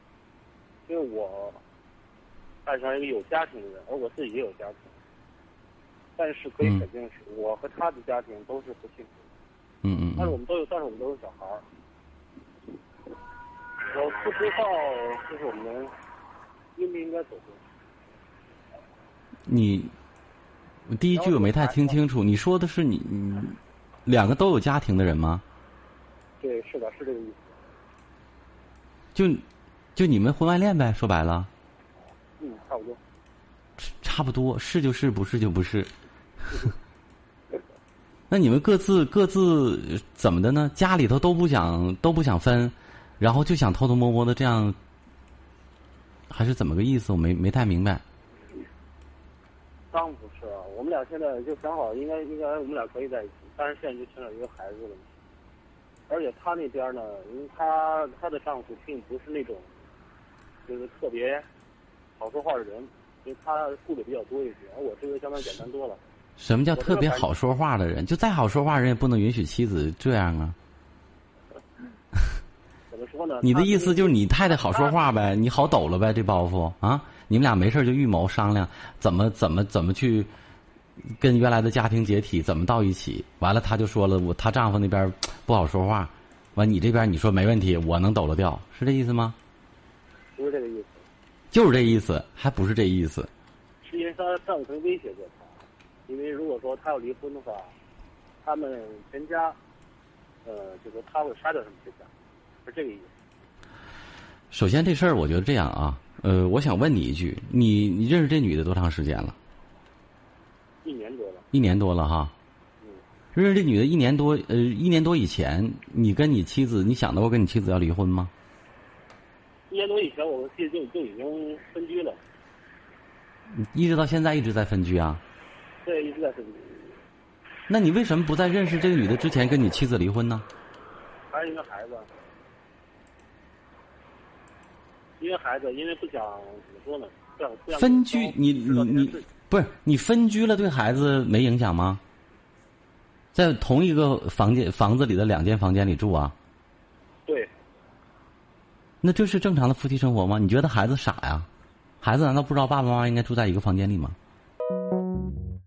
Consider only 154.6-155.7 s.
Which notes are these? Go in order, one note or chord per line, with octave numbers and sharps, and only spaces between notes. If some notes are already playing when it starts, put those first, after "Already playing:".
Already playing: B4 D#5
F#3
F#3
C#2
F#2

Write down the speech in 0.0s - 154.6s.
因为我爱上一个有家庭的人，而我自己也有家庭，但是可以嗯肯定是我和他的家庭都是不幸福的。嗯嗯嗯，但是我们都有，但是我们都是小孩儿。我不知道，就是我们应不应该走进去。你第一句我没太听清楚，你说的是你你两个都有家庭的人吗？对，是的，是这个意思。就就你们婚外恋呗，说白了。嗯，差不多。差不多是就是，不是就不是。那你们各自各自怎么的呢？家里头都不想都不想分，然后就想偷偷摸摸的这样，还是怎么个意思？我没没太明白。当然不是啊，我们俩现在就想好，应该应该我们俩可以在一起，但是现在就牵扯一个孩子的问题。而且她那边呢，因为他他的丈夫并不是那种，就是特别好说话的人，因为他顾虑比较多一些，而我这个相对简单多了。什么叫特别好说话的人？就再好说话人也不能允许妻子这样啊！怎么说呢？你的意思就是你太太好说话呗，你好抖了呗，这包袱啊！你们俩没事就预谋商量怎么怎么怎么去跟原来的家庭解体，怎么到一起？完了，她就说了，我她丈夫那边不好说话，完你这边你说没问题，我能抖了掉，是这意思吗？不是这个意思，就是这意思，还不是这意思。是因为他丈夫曾威胁过他，因为如果说他要离婚的话，他们全家，呃，就说他会杀掉他们全家，是这个意思。首先这事儿，我觉得这样啊，呃，我想问你一句，你你认识这女的多长时间了？一年多了，一年多了哈。嗯，认识这女的一年多，呃，一年多以前，你跟你妻子，你想到过跟你妻子要离婚吗？一年多以前，我们其实就就已经分居了，一直到现在一直在分居啊？对，一直在分居。那你为什么不在认识这个女的之前跟你妻子离婚呢？还是一个孩子，因为孩子，因为不想怎么说呢，不想不想分居，你你你不是你分居了，对孩子没影响吗？在同一个房间房子里的两间房间里住啊？对，那这是正常的夫妻生活吗？你觉得孩子傻呀？孩子难道不知道爸爸妈妈应该住在一个房间里吗？